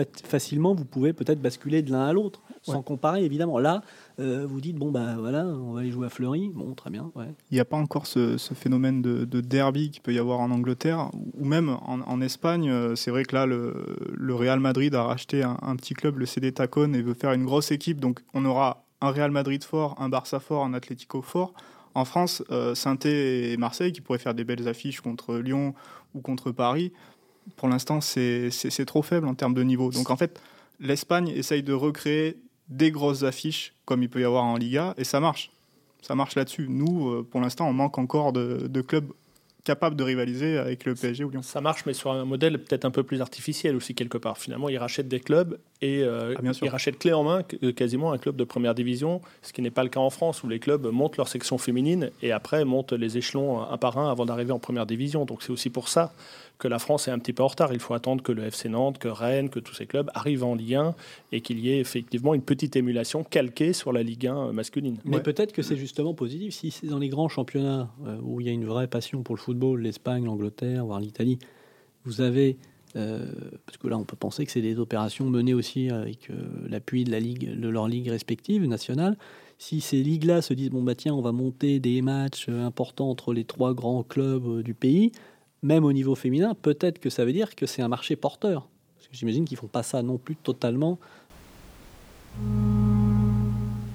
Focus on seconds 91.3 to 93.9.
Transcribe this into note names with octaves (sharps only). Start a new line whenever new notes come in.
A#1 G#3